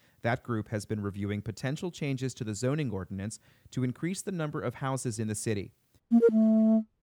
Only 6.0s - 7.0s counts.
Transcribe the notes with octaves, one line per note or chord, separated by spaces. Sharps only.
A#3
A#4
A3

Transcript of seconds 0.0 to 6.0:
That group has been reviewing potential changes to the zoning ordinance to increase the number of houses in the city.